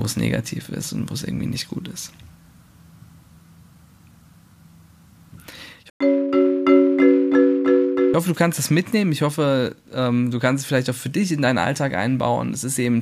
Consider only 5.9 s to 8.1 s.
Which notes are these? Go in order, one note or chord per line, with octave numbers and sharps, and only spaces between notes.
C#4 F#4 C#5
C#4 F#4 C#5
C#4 F#4 C#5
C#4 F#4 B4
C#4 F#4 B4
C#4 F#4 B4
C#4 F#4 B4